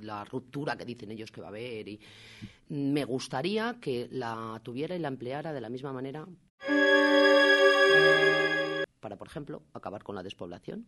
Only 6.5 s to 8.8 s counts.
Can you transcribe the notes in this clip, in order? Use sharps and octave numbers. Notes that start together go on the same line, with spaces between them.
D4 G4 C#5 G#6
D#3 G#4